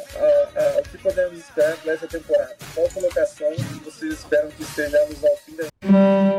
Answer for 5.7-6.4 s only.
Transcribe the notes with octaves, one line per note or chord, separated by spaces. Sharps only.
G3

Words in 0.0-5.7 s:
o que podemos esperar para essa temporada? Qual colocação vocês esperam que estejamos ao fim